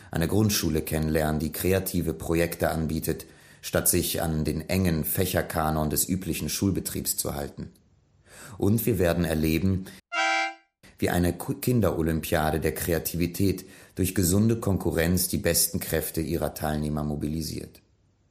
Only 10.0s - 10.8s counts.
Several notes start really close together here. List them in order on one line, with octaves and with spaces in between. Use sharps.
F5 E4 G5